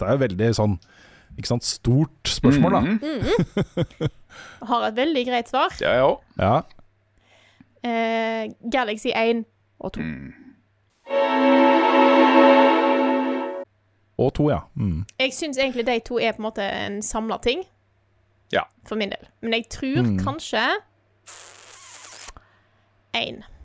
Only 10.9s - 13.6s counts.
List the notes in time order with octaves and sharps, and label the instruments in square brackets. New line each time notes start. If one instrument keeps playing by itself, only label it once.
[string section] C4 E4 F#4 A4 A#4 C#5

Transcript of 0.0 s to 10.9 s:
er jo veldig sånn ikke sant, stort spørsmål, da. Mhm. Har et veldig greit svar. Ja, ja. Ja. Eh, Galaxy 1 og 2. Mm.